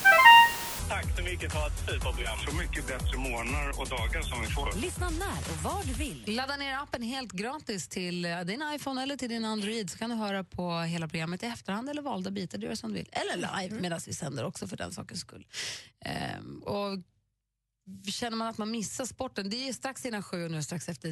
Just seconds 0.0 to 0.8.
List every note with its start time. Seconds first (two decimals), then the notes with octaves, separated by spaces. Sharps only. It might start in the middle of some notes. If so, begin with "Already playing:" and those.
0.05 G5
0.12 E5
0.18 C6
0.25 A#5